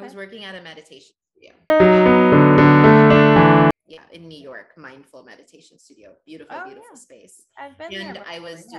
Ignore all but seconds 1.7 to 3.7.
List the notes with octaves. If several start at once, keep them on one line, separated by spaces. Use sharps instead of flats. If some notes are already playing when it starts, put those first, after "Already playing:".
Already playing: D#4
F#3
B3
D3
D3
A3
D4
E3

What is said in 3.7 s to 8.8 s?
Yeah, in New York, mindful meditation studio. Beautiful, oh, beautiful yeah. space. I've been and I was yeah.